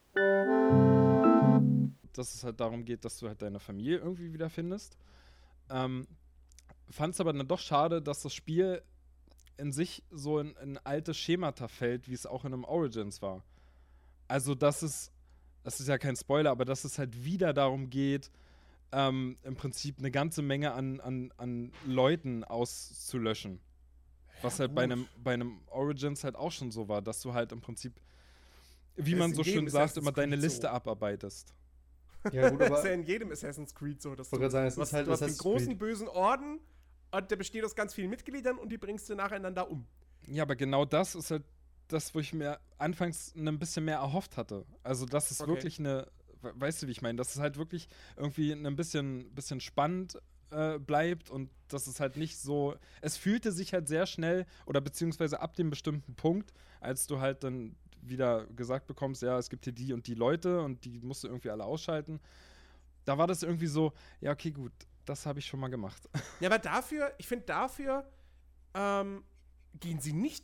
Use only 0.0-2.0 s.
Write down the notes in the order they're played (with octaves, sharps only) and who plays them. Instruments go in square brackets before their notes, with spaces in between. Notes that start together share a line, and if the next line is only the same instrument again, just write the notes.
[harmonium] G3 [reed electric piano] G4 F#6 A6
[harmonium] A3 C4
[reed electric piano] G2 C3 G3
A#3 E4 E6
C#3 G#3 B3